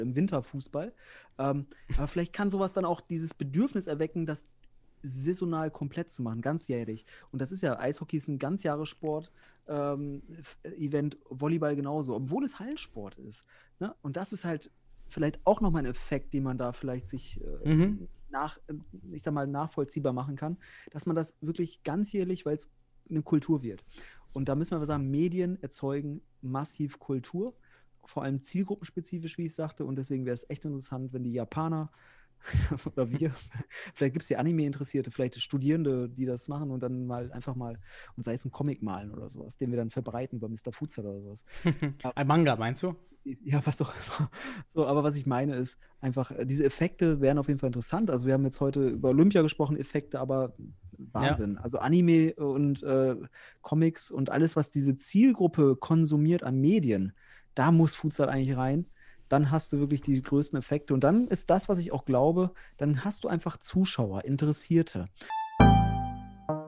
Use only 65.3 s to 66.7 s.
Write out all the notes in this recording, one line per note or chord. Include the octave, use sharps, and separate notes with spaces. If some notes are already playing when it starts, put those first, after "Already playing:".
Already playing: A5
A1 A2 E3 G3 B3 G5
D#3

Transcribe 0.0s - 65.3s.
im Winterfußball. Ähm, aber vielleicht kann sowas dann auch dieses Bedürfnis erwecken, das saisonal komplett zu machen, ganzjährig. Und das ist ja, Eishockey ist ein Ganzjahressport, ähm, Event, Volleyball genauso, obwohl es Hallensport ist. Ne? Und das ist halt vielleicht auch nochmal ein Effekt, den man da vielleicht sich äh, Mhm. nach, äh, ich sag mal, nachvollziehbar machen kann, dass man das wirklich ganzjährlich, weil es eine Kultur wird. Und da müssen wir sagen, Medien erzeugen massiv Kultur, vor allem zielgruppenspezifisch, wie ich sagte. Und deswegen wäre es echt interessant, wenn die Japaner oder wir, vielleicht gibt es ja Anime-Interessierte, vielleicht Studierende, die das machen und dann mal einfach mal, und sei es ein Comic malen oder sowas, den wir dann verbreiten bei Mr. Futsal oder sowas. Ein Manga, meinst du? Ja, was auch immer. So, aber was ich meine ist einfach, äh, diese Effekte wären auf jeden Fall interessant. Also wir haben jetzt heute über Olympia gesprochen, Effekte, aber Wahnsinn. Also Anime und äh, Comics und alles, was diese Zielgruppe konsumiert an Medien, da muss Futsal eigentlich rein. Dann hast du wirklich die größten Effekte. Und dann ist das, was ich auch glaube, dann hast du einfach Zuschauer, Interessierte.